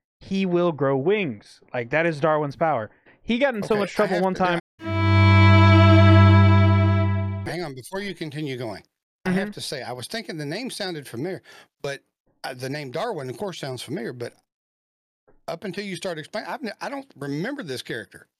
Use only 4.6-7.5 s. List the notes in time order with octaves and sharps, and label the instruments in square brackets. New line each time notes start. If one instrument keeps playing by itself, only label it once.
[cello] G2 E4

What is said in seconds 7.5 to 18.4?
hang on, before you continue going, I have Mhm. to say I was thinking the name sounded familiar, but uh, the name Darwin, of course, sounds familiar. But up until you start explaining, I've, I don't remember this character.